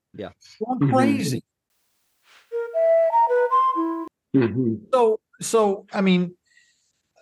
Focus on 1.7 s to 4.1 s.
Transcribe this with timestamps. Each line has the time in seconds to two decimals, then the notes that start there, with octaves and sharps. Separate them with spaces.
2.52 A#4
2.74 E5
3.12 A#5
3.29 B4
3.51 C6
3.76 E4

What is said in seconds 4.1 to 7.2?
Mhm. So, so I mean,